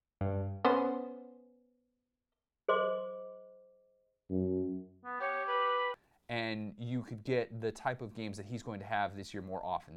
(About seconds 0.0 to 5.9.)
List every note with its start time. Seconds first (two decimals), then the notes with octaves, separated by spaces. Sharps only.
0.21 G2
0.65 B3 C#4 C5
2.68 G#4 C5 D#5 C6 D6
4.30 F#2
5.05 B3
5.21 G4 C#5
5.47 B4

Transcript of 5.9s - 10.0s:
and you could get the type of games that he's going to have this year more often.